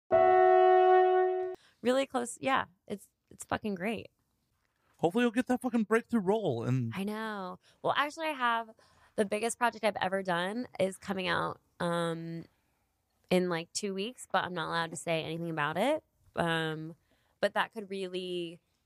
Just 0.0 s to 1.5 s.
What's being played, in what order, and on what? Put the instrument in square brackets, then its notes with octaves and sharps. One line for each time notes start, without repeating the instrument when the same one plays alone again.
[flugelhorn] F#4 [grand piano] E5